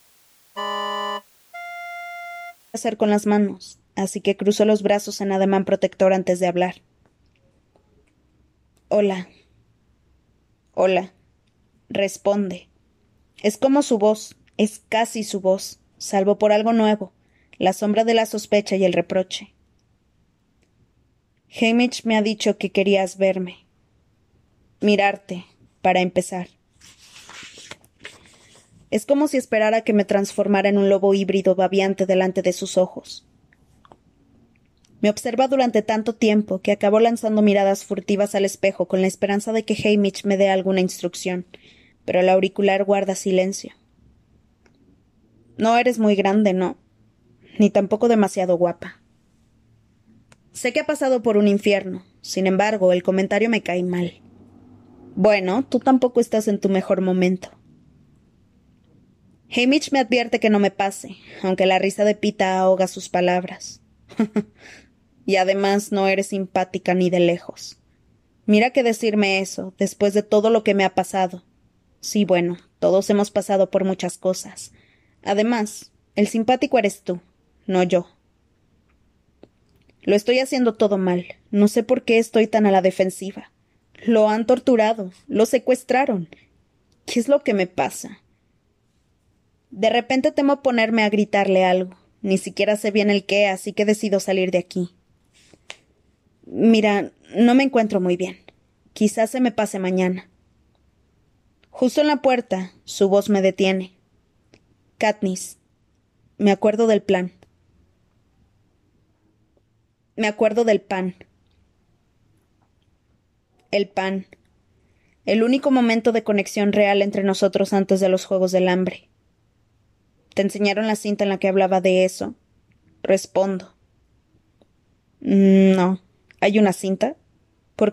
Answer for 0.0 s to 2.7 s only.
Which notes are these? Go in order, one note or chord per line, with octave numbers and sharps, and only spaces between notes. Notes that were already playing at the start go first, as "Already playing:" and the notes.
G#3 D5 B5
F5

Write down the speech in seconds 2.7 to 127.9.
hacer con las manos, así que cruzo los brazos en ademán protector antes de hablar. Hola. Hola. Responde. Es como su voz, es casi su voz, salvo por algo nuevo, la sombra de la sospecha y el reproche. Hamish me ha dicho que querías verme. Mirarte, para empezar. Es como si esperara que me transformara en un lobo híbrido babiante delante de sus ojos. Me observa durante tanto tiempo que acabó lanzando miradas furtivas al espejo con la esperanza de que Hamish me dé alguna instrucción, pero el auricular guarda silencio. No eres muy grande, no, ni tampoco demasiado guapa. Sé que ha pasado por un infierno, sin embargo, el comentario me cae mal. Bueno, tú tampoco estás en tu mejor momento. Hamish me advierte que no me pase, aunque la risa de Pita ahoga sus palabras. y además no eres simpática ni de lejos. Mira que decirme eso, después de todo lo que me ha pasado. Sí, bueno, todos hemos pasado por muchas cosas. Además, el simpático eres tú, no yo. Lo estoy haciendo todo mal. No sé por qué estoy tan a la defensiva. Lo han torturado, lo secuestraron. ¿Qué es lo que me pasa? De repente temo ponerme a gritarle algo. Ni siquiera sé bien el qué, así que decido salir de aquí. Mira, no me encuentro muy bien. Quizás se me pase mañana. Justo en la puerta, su voz me detiene. Katniss, me acuerdo del plan. Me acuerdo del pan. El pan. El único momento de conexión real entre nosotros antes de los Juegos del Hambre. ¿Te enseñaron la cinta en la que hablaba de eso? Respondo. No. ¿Hay una cinta? ¿Por